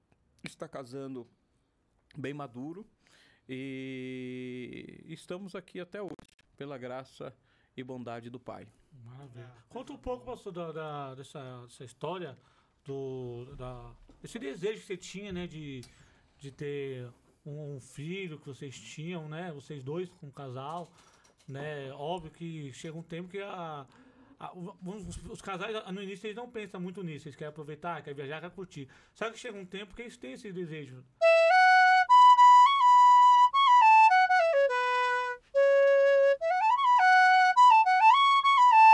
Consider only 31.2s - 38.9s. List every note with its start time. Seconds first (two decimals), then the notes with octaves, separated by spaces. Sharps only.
31.21 E5
31.50 F#5
32.09 B5
32.37 B5
32.66 C#6
32.80 B5
33.53 C#6
33.67 B5
33.81 A5
34.10 F#5
34.29 F#5
34.39 E5
34.53 C#5
34.68 B4
35.54 C#5
36.41 E5
36.50 F#5
36.61 A5
36.70 B5
36.77 C#6
36.84 B5
36.99 F#5
37.56 B5
37.70 A5
37.85 F#5
38.00 A5
38.10 B5
38.14 C#6
38.43 C#6
38.57 B5
38.72 A5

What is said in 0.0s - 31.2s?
estar casando bem maduro e estamos aqui até hoje pela graça e bondade do Pai. Maravilha. Conta um pouco, pastor, da, da- dessa, dessa história, do, da, desse desejo que você tinha, né, de, de ter um, um filho que vocês tinham, né, vocês dois, um casal, né, óbvio que chega um tempo que a, os, os casais, no início, eles não pensam muito nisso, eles querem aproveitar, querem viajar, querem curtir. Só que chega um tempo que eles têm esse desejo.